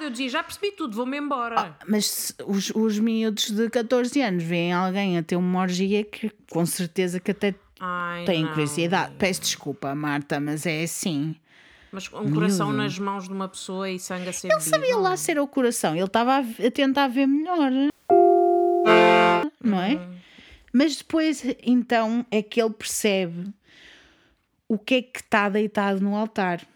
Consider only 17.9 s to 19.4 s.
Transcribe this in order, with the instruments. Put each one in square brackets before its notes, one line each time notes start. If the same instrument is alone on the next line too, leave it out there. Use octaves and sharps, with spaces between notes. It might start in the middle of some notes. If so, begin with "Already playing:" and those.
[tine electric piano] F4 G4 F5
[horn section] F3 A3